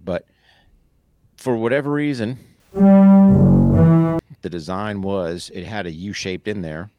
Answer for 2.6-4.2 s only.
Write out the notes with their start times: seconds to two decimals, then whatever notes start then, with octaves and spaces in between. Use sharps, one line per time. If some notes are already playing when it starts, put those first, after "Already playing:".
2.75 G3
3.32 F#1
3.74 E3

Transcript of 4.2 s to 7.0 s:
the design was it had a U shaped in there.